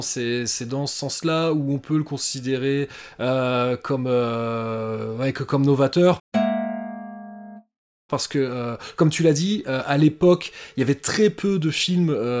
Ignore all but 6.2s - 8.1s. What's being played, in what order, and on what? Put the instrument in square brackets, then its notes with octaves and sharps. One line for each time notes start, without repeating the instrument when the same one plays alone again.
[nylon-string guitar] G#3 A#3 E5 F#5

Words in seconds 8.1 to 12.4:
parce que, euh, comme tu l'as dit, à l'époque, il y avait très peu de films